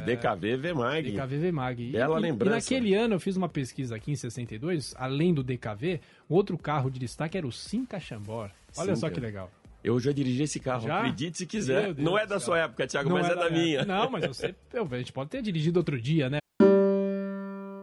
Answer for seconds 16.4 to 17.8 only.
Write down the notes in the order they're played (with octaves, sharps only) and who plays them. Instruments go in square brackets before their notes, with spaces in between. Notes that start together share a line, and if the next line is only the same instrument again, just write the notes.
[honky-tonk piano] G3